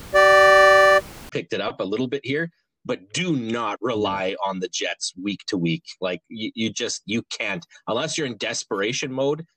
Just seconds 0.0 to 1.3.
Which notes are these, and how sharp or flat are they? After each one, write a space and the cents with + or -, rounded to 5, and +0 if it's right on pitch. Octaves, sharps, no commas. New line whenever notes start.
G4 -40 D5 +0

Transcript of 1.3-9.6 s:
picked it up a little bit here, but do not rely on the Jets week to week. Like you, you just you can't unless you're in desperation mode.